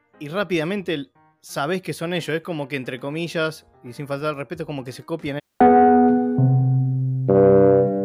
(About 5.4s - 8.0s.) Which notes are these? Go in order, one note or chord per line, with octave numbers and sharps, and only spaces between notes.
B3 G#4 F#5
C3
G2